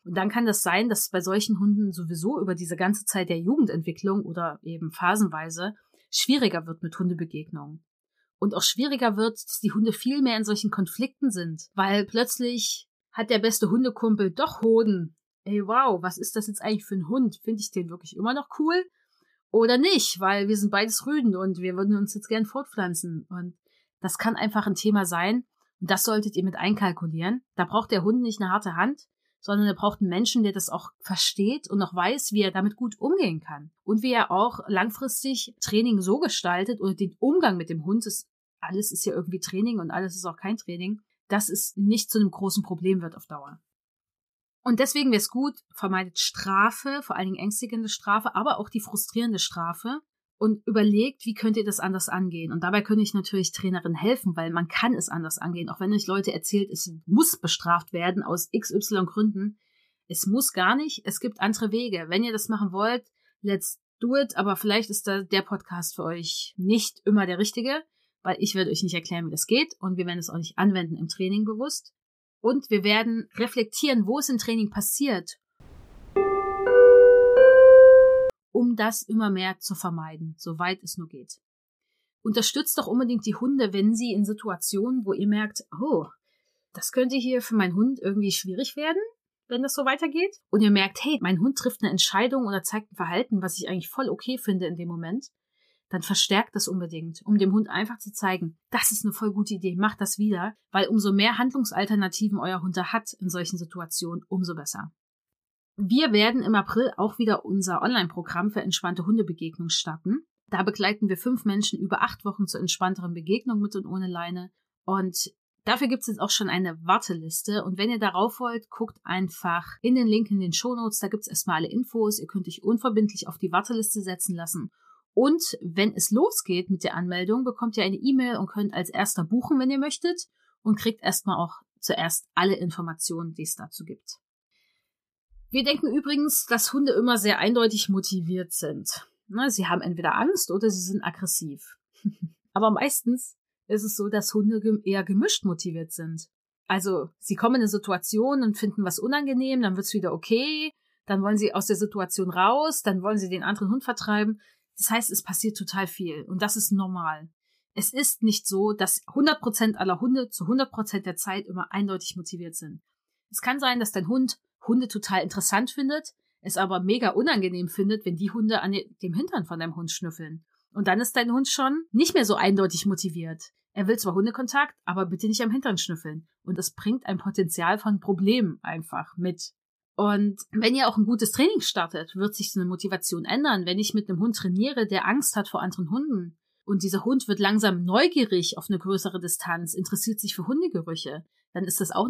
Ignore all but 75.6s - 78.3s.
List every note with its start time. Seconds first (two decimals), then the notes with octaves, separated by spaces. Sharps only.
76.16 G4
76.67 B4
77.37 C5